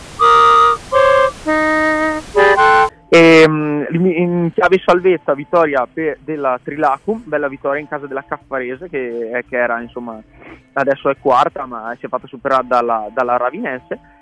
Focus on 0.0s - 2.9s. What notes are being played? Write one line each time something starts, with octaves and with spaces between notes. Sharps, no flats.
A#4 D6 D#6
C5 C#5 C6 D6
D#4
G4 G#4 D5 B5
A4 G5 C6 F#6